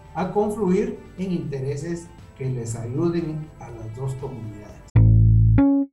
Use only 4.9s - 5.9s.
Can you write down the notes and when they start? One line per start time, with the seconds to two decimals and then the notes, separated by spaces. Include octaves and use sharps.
4.96 A1
5.58 C#4